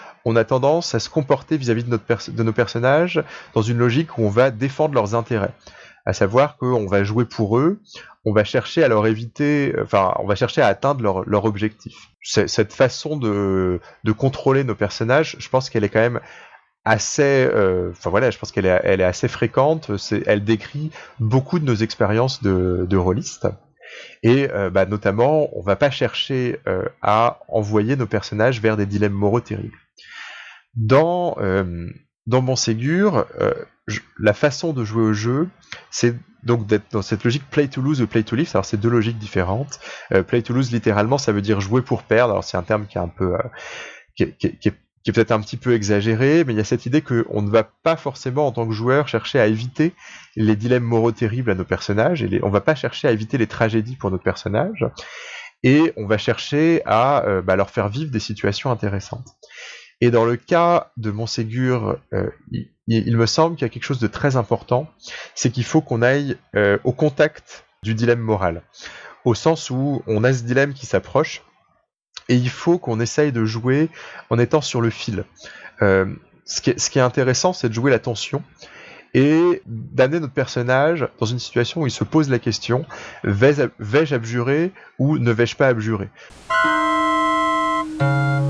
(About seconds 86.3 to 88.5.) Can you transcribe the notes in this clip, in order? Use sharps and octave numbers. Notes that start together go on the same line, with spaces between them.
E5 C6 F6 F#6
D#4 G6
C#3 F5